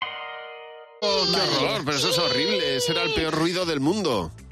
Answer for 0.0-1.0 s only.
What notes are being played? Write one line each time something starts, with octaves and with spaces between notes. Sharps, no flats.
A#4 D5 D#5 F#5 C6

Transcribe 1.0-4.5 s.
¡Qué horror! Pero eso es horrible. Ese era el peor ruido del mundo.